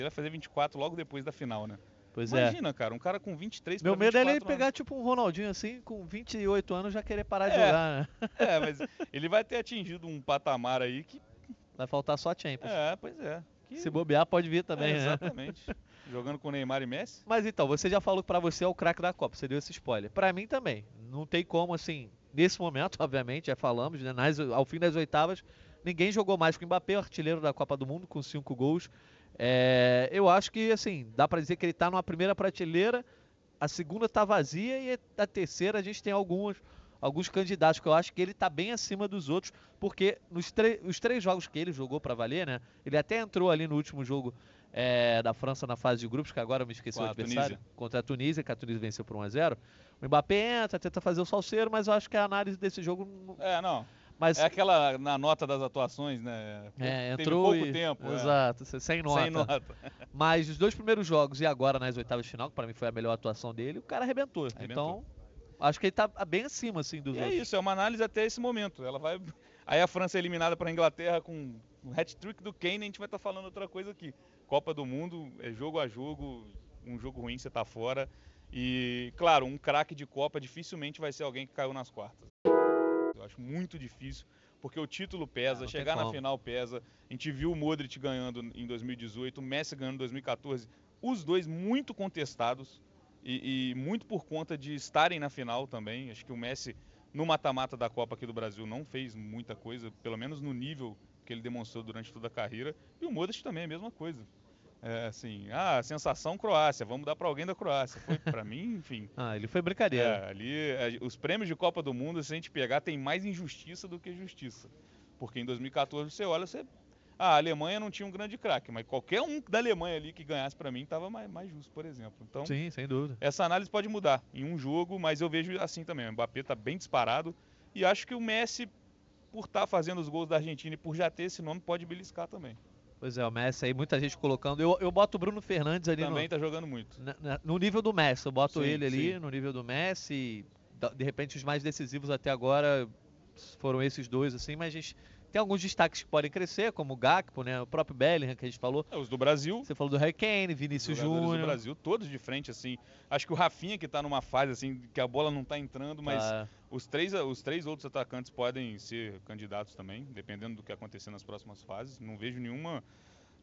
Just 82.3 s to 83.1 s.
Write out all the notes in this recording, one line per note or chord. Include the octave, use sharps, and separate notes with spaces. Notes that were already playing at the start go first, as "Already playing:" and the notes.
E4 F#4 G#4 A#4 B4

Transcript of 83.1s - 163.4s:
Eu acho muito difícil porque o título pesa, ah, chegar na final pesa. A gente viu o Modric ganhando em 2018, o Messi ganhando em 2014, os dois muito contestados e, e, muito por conta de estarem na final também. Acho que o Messi no mata-mata da Copa aqui do Brasil não fez muita coisa, pelo menos no nível que ele demonstrou durante toda a carreira. E o Modric também é a mesma coisa. É, assim, ah, sensação Croácia, vamos dar para alguém da Croácia. Foi para mim, enfim. Ah, ele foi brincadeira. É, ali, é, os prêmios de Copa do Mundo, se a gente pegar, tem mais injustiça do que justiça. Porque em 2014 você olha, você. Ah, a Alemanha não tinha um grande craque, mas qualquer um da Alemanha ali que ganhasse para mim estava mais, mais justo, por exemplo. Então, Sim, sem dúvida. Essa análise pode mudar em um jogo, mas eu vejo assim também. O Mbappé está bem disparado e acho que o Messi, por estar tá fazendo os gols da Argentina e por já ter esse nome, pode beliscar também. Pois é, o Messi aí, muita gente colocando. Eu, eu boto o Bruno Fernandes ali Também no, tá jogando muito. Na, no nível do Messi, eu boto sim, ele ali sim. no nível do Messi. De repente, os mais decisivos até agora foram esses dois, assim, mas a gente tem alguns destaques que podem crescer, como o Gakpo, né? O próprio Bellingham, que a gente falou. É, os do Brasil. Você falou do Harry Kane, Vinícius Júnior. do Brasil, todos de frente, assim. Acho que o Rafinha, que tá numa fase, assim, que a bola não tá entrando, mas ah. os, três, os três outros atacantes podem ser candidatos também, dependendo do que acontecer nas próximas fases. Não vejo nenhuma